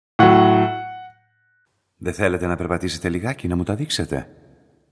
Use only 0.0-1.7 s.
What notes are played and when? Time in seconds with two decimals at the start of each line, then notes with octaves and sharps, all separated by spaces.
0.19 A2 F#3 F#5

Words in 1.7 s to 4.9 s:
Δεν θέλετε να περπατήσετε λιγάκι να μου τα δείξετε;